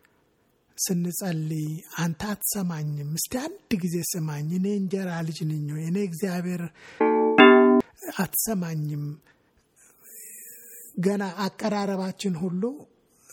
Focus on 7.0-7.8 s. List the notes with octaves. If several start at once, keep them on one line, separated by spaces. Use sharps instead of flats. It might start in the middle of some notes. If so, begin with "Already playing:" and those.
Already playing: A#3 D#4 F#4 A4 A5
B3 D4 G4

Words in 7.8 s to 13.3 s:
አትሰማኝም። ገና አቀራረባችን ሁሉ